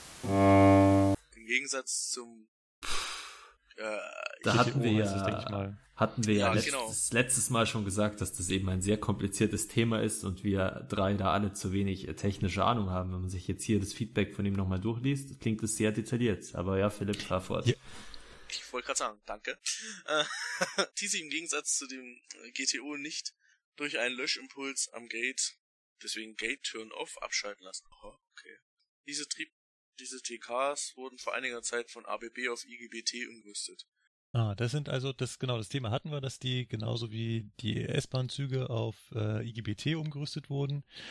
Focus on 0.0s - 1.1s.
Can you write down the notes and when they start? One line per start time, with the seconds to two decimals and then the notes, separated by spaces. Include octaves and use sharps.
0.27 G2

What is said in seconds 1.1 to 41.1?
im Gegensatz zum äh, Da hatten wir es, denke ich ja, mal. hatten wir ja, Ja, letztes, genau. letztes Mal schon gesagt, dass das eben ein sehr kompliziertes Thema ist und wir drei da alle zu wenig äh, technische Ahnung haben. Wenn man sich jetzt hier das Feedback von ihm nochmal durchliest, klingt es sehr detailliert. Aber ja, Philipp, fahr fort. Ja. Ich wollte gerade sagen, danke. Äh, die sich im Gegensatz zu dem äh, GTO nicht durch einen Löschimpuls am Gate, deswegen Gate Turn Off, abschalten lassen. Oh, okay. Diese diese TKs wurden vor einiger Zeit von ABB auf IGBT umgerüstet. Ah, das sind also, das genau, das Thema hatten wir, dass die genauso wie die S-Bahn-Züge auf äh, IGBT umgerüstet wurden.